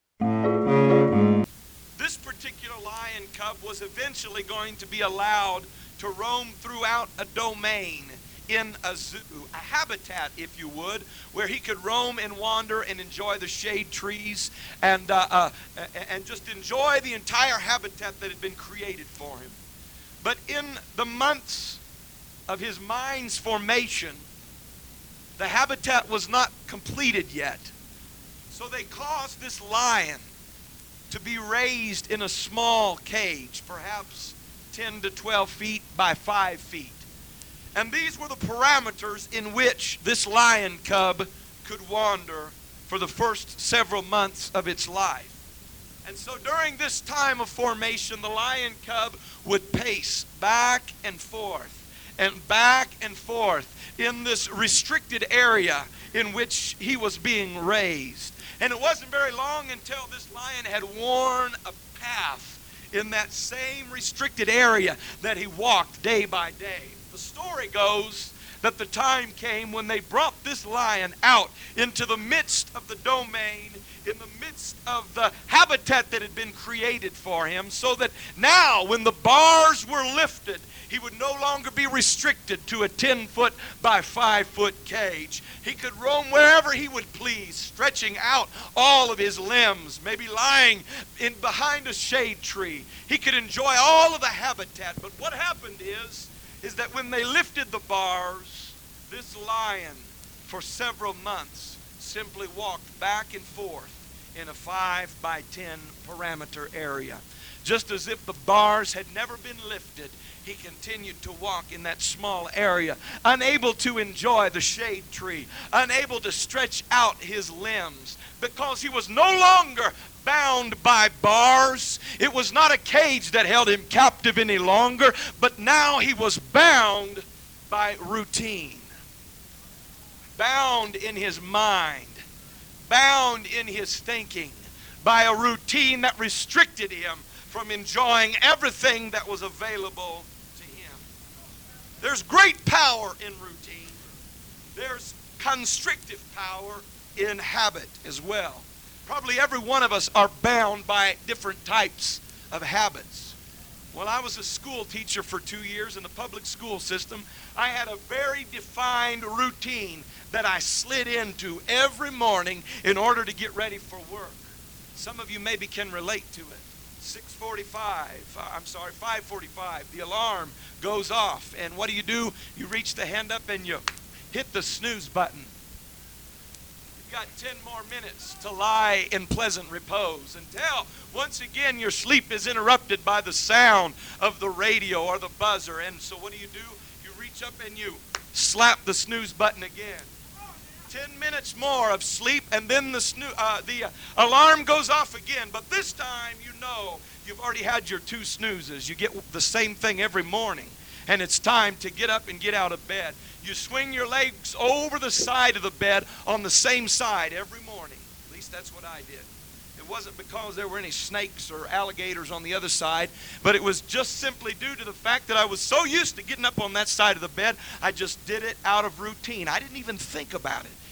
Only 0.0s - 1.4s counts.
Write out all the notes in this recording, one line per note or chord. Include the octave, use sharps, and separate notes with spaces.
A2 A3
F4 G#4 D5
C#3 A3
F4 G#4 D5
G#2 A3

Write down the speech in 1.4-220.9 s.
This particular lion cub was eventually going to be allowed to roam throughout a domain in a zoo, a habitat, if you would, where he could roam and wander and enjoy the shade trees and, uh, uh, and just enjoy the entire habitat that had been created for him. But in the months of his mind's formation, the habitat was not completed yet. So they caused this lion to be raised in a small cage, perhaps 10 to 12 feet by 5 feet. And these were the parameters in which this lion cub could wander for the first several months of its life. And so during this time of formation, the lion cub would pace back and forth and back and forth in this restricted area in which he was being raised. And it wasn't very long until this lion had worn a path in that same restricted area that he walked day by day. The story goes that the time came when they brought this lion out into the midst of the domain, in the midst of the habitat that had been created for him, so that now, when the bars were lifted, he would no longer be restricted to a 10 foot by 5 foot cage. He could roam wherever he would please, stretching out all of his limbs, maybe lying in behind a shade tree. He could enjoy all of the habitat. But what happened is is that when they lifted the bars, this lion for several months simply walked back and forth in a 5 by 10 parameter area. Just as if the bars had never been lifted, he continued to walk in that small area, unable to enjoy the shade tree, unable to stretch out his limbs, because he was no longer bound by bars. It was not a cage that held him captive any longer, but now he was bound by routine, bound in his mind, bound in his thinking by a routine that restricted him from enjoying everything that was available to him. There's great power in routine. There's constrictive power in habit as well. Probably every one of us are bound by different types of habits. Well, I was a school teacher for two years in the public school system. I had a very defined routine that I slid into every morning in order to get ready for work. Some of you maybe can relate to it. 6:45, uh, I'm sorry, 5:45. The alarm goes off, and what do you do? You reach the hand up and you hit the snooze button got 10 more minutes to lie in pleasant repose until once again your sleep is interrupted by the sound of the radio or the buzzer. And so what do you do? You reach up and you slap the snooze button again. 10 minutes more of sleep and then the, snoo- uh, the alarm goes off again. But this time you know you've already had your two snoozes. You get the same thing every morning and it's time to get up and get out of bed. You swing your legs over the side of the bed on the same side every morning. At least that's what I did. It wasn't because there were any snakes or alligators on the other side, but it was just simply due to the fact that I was so used to getting up on that side of the bed, I just did it out of routine. I didn't even think about it,